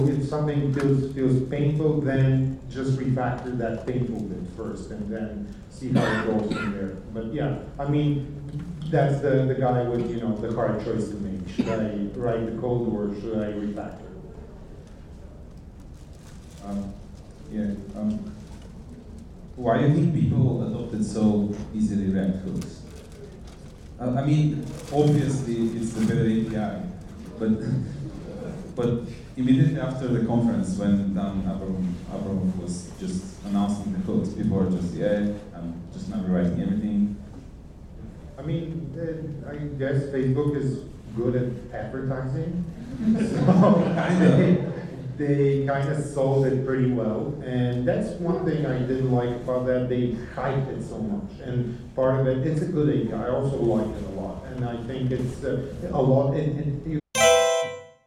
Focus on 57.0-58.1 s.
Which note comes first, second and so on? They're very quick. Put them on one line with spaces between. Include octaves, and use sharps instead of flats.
C5 G5 E5 B4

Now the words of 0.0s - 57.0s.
if something feels, feels painful, then just refactor that painful bit first and then see how it goes from there. But yeah, I mean, that's the, the guy with, you know, the hard choice to make. Should I write the code or should I refactor? Um, yeah. Um, why do you think people adopted so easily React hooks? Uh, I mean, obviously it's the better API, but but immediately after the conference when Dan Abram, Abram was just announcing the hooks, people were just yeah, I'm just now rewriting everything. I mean, I guess Facebook is good at advertising. so they, they kind of sold it pretty well. And that's one thing I didn't like about that. They hyped it so much. And part of it, it's a good API. I also like it a lot. And I think it's uh, a lot, and, and, you